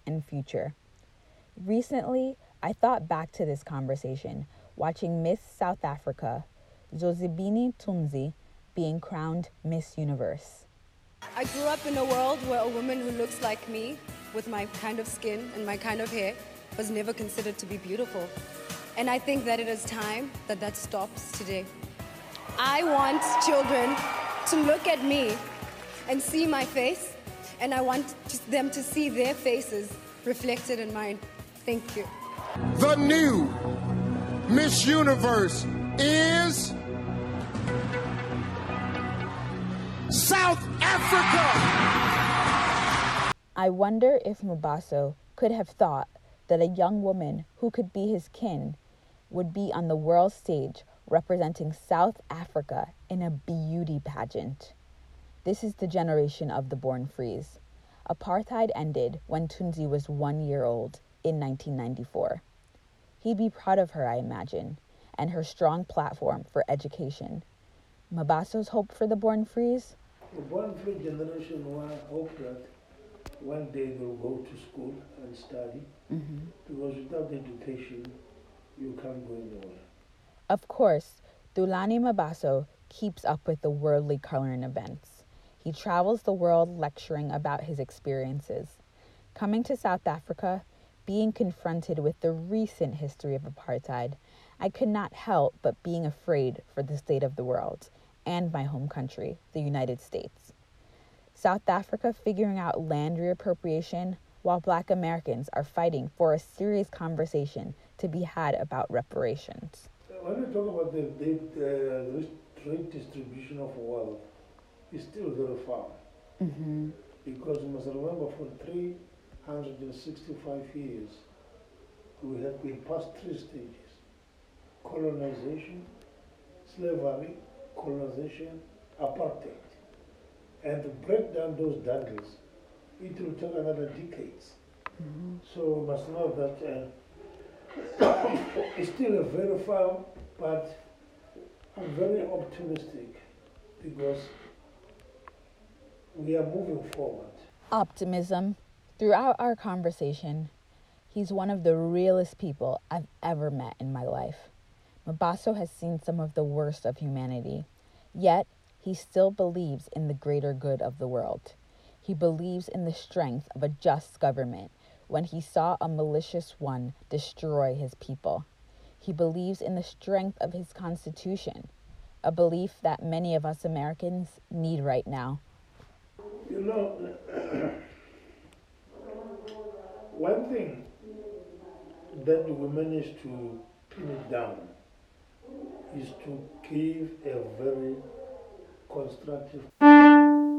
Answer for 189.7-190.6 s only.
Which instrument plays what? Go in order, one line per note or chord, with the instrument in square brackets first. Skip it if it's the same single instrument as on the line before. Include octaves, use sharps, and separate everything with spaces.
[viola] D4